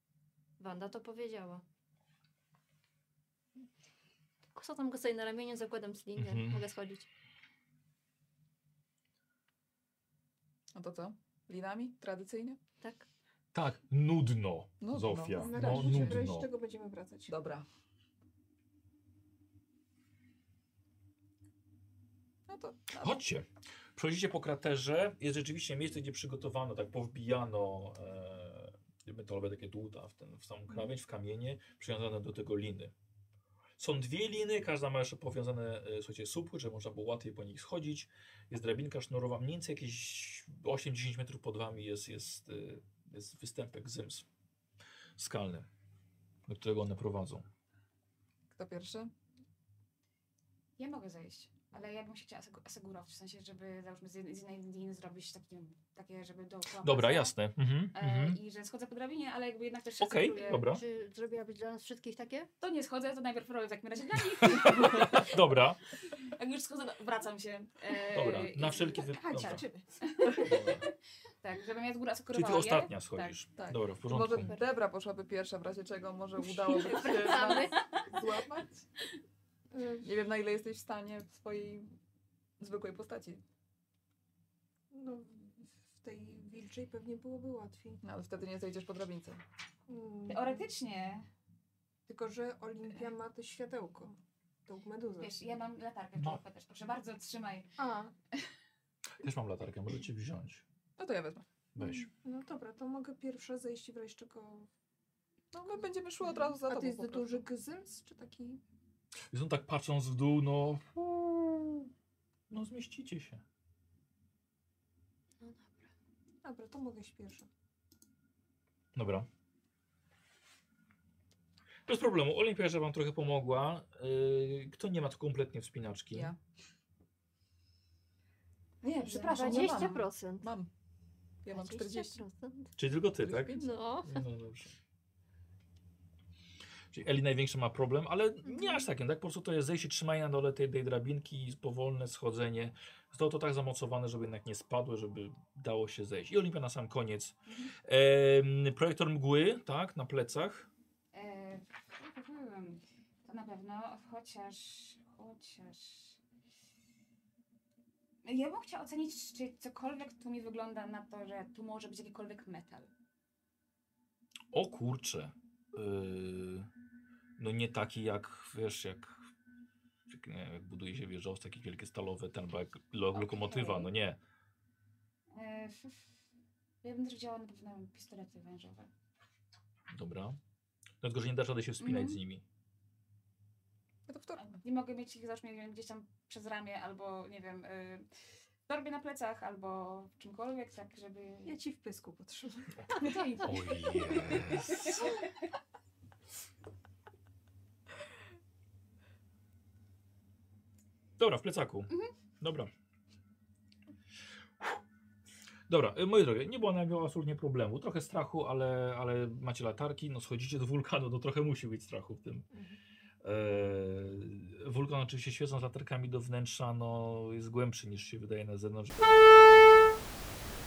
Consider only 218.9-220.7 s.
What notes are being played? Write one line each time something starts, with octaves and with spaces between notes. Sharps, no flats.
A4